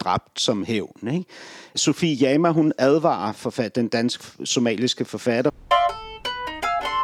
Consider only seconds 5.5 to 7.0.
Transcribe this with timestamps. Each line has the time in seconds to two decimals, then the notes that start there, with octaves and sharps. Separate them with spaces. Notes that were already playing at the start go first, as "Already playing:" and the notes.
5.71 D5 E5 F5 C6
5.89 A4
6.25 B4
6.47 D#4
6.62 F5 G#5 E6
6.81 D4 A4 C6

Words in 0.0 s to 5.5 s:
dræbt som hævn. Ikke? Sofie Jama, hun advarer, forfatter, den dansk-somaliske forfatter,